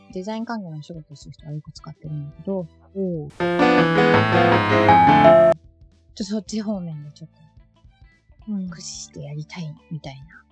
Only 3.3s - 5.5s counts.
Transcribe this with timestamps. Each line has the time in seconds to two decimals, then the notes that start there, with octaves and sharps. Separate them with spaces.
3.40 F3
3.59 B3 D4
3.78 E3
3.95 G#3 B3
4.14 A2
4.32 F3 B3 F4
4.52 G#2
4.69 G#3 C4 E4
4.89 F2 G#5
5.07 D3 A3
5.25 F3 E5